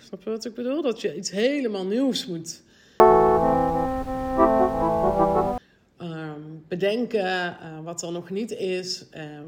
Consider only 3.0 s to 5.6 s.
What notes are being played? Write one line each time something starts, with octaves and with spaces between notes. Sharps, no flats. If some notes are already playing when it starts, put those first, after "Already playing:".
Already playing: A3 F#4 A4
E3
C4
C4
C4
A3 E4 G4
F#4
E3
E4
G3 F#4
E4 G4
B3 F#4 A4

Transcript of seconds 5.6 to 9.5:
ehm, bedenken wat er nog niet is,